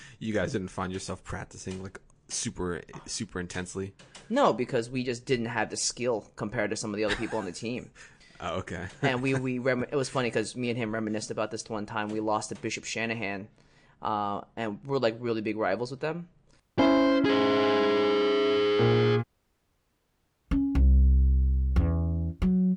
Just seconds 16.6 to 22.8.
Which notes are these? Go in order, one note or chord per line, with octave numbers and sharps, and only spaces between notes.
C#4 E4 C5
G#4 C5
A#2
C#4
C2
E2 C#4
F#3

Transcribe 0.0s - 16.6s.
You guys didn't find yourself practicing like super super intensely. no, because we just didn't have the skill compared to some of the other people on the team. Oh, okay. and we we rem- it was funny because me and him reminisced about this one time we lost to Bishop Shanahan, uh, and we're like really big rivals with them,